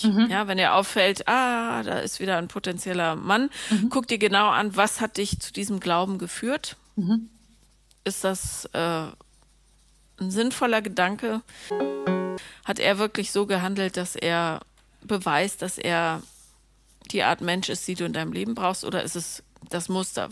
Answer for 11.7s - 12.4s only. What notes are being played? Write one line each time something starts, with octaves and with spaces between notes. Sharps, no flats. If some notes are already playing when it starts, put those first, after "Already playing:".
Already playing: F#3 G#4
C#4
F#3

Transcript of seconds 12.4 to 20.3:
Hat er wirklich so gehandelt, dass er beweist, dass er die Art Mensch ist, die du in deinem Leben brauchst, oder ist es das Muster,